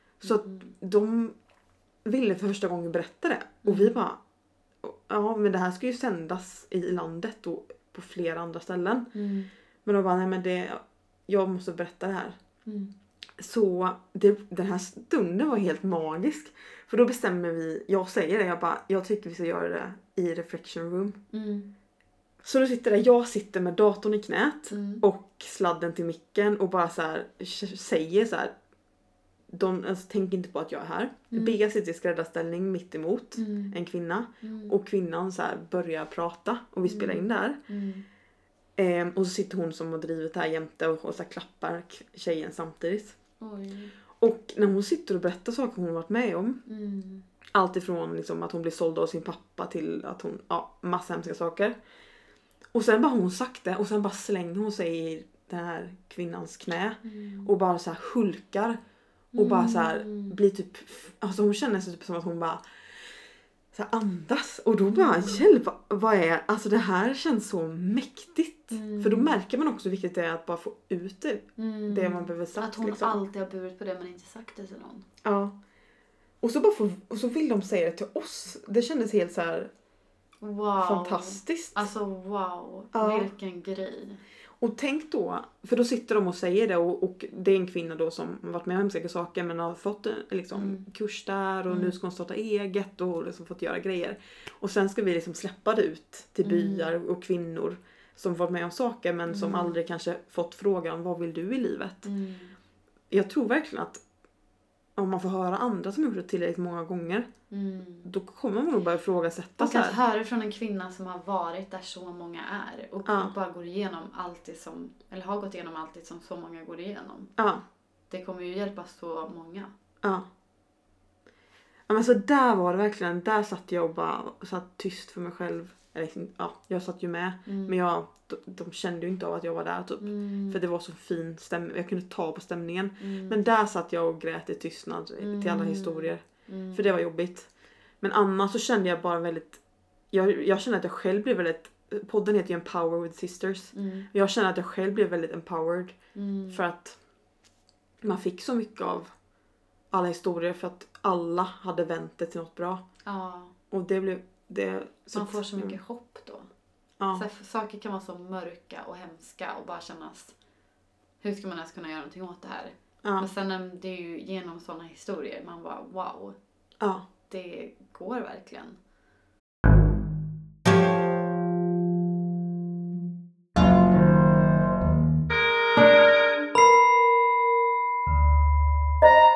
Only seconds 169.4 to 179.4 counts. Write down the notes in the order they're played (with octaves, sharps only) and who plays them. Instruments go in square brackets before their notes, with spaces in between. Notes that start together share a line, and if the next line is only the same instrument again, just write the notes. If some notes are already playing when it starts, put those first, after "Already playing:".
[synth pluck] G#1
[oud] F3 G4 C#5
[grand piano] F#1 [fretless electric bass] F3 G#3 D4 [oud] F4
[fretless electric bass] D#3 [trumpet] C5
[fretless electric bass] D#2
[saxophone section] G#3 A#4
[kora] D4
[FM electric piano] A#4 [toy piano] B4 [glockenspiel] B5 C7
[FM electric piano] D2
[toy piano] C5 D#5 [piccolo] A#5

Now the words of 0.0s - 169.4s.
Så att Mm. de ville för första gången berätta det. Och vi bara, ja men det här ska ju sändas i landet och på flera andra ställen. Mm. Men de bara, nej men det, jag måste berätta det här. Mm. Så det, den här stunden var helt magisk. För då bestämmer vi, jag säger det, jag bara, jag tycker vi ska göra det i reflection room. Mm. Så då sitter det, jag sitter med datorn i knät Mm. och sladden till micken och bara så här säger så här. De, alltså, tänk inte på att jag är här. Mm. Bea sitter i skräddarställning mitt emot Mm. en kvinna Mm. och kvinnan så här börjar prata och vi spelar in det här. Mm. Ehm, och så sitter hon som har drivit det här jämte och, och så klappar tjejen samtidigt. Oj. Och när hon sitter och berättar saker hon har varit med om Mm. Allt ifrån liksom att hon blir såld av sin pappa till att hon, ja massa hemska saker. Och sen bara hon sagt det och sen bara slänger hon sig i den här kvinnans knä Mm. och bara så här hulkar. Och bara så här Mm. blir typ, alltså hon känner sig typ som att hon bara så här andas och då bara Mm. hjälp vad är, alltså det här känns så mäktigt. Mm. För då märker man också hur viktigt det är att bara få ut det, Mm. det man behöver sagt. Att hon liksom. alltid har burit på det men inte sagt det till någon. Ja. Och så, bara få, och så vill de säga det till oss. Det kändes helt så här Wow. fantastiskt. Alltså wow. Ja. Vilken grej. Och tänk då, för då sitter de och säger det och, och det är en kvinna då som har varit med om hemska saker men har fått en liksom, Mm. kurs där och Mm. nu ska hon starta eget och liksom fått göra grejer. Och sen ska vi liksom släppa det ut till Mm. byar och kvinnor som varit med om saker men som Mm. aldrig kanske fått frågan vad vill du i livet? Mm. Jag tror verkligen att om man får höra andra som gjort det tillräckligt många gånger Mm. då kommer man nog börja ifrågasätta Och så att höra från en kvinna som har varit där så många är och Ja. bara går igenom allt det som, eller har gått igenom allt det som så många går igenom. Ja. Det kommer ju hjälpa så många. Ja. Ja men så där var det verkligen. Där satt jag och bara satt tyst för mig själv. Eller ja, jag satt ju med. Mm. Men jag, de, de kände ju inte av att jag var där typ. Mm. För det var så fin stämning. Jag kunde ta på stämningen. Mm. Men där satt jag och grät i tystnad till alla Mm. historier. Mm. För det var jobbigt. Men annars så kände jag bara väldigt... Jag, jag kände att jag själv blev väldigt... Podden heter ju Empower with Sisters. Mm. Jag känner att jag själv blev väldigt empowered. Mm. För att man fick så mycket av alla historier för att alla hade vänt det till något bra. Ja, Och det blev... Det, man får så mycket hopp då. Ja, Så saker kan vara så mörka och hemska och bara kännas... Hur ska man ens kunna göra någonting åt det här? Ja. Men sen det är ju genom sådana historier man bara wow, Ja. det går verkligen.